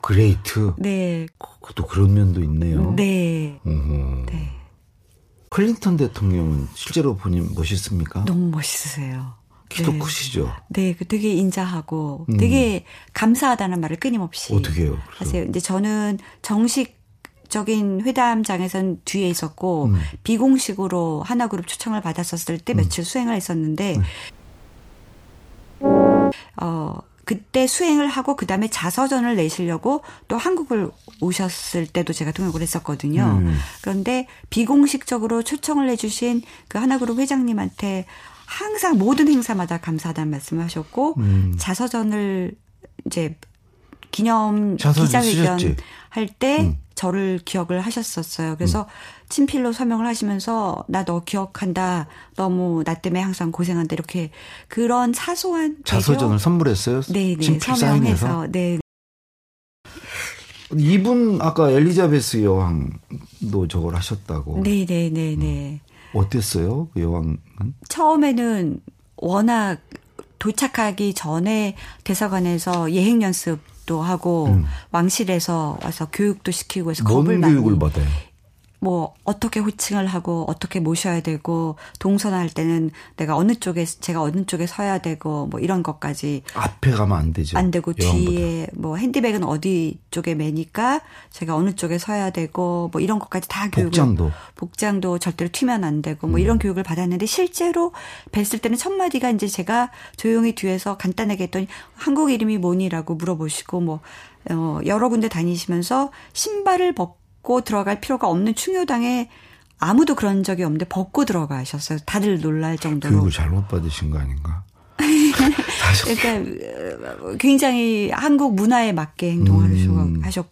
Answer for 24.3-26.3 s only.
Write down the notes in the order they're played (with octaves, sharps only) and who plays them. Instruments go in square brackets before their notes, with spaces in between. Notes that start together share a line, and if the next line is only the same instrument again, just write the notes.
[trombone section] B1 A2 G3 [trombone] C#4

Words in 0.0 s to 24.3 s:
Great. 네. 또 그런 면도 있네요. 네. 어허. 네. 클린턴 대통령은 실제로 보니 멋있습니까? 너무 멋있으세요. 키도 네. 크시죠? 네, 그 되게 인자하고 음. 되게 감사하다는 말을 끊임없이 어떻게 해요? 하세요. 이제 저는 정식 적인 회담장에선 뒤에 있었고 음. 비공식으로 하나그룹 초청을 받았었을 때 며칠 수행을 했었는데 네.